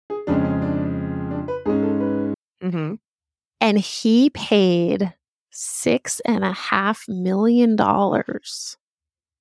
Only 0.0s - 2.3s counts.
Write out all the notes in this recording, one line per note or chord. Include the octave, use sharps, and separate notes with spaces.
G#4
F2 C#3 G#3 C#4 D4
C#4
D4
D4
B4
G#2 G#3 C#4 G#4
A4
B4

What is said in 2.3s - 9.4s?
Mhm. And he paid six and a half million dollars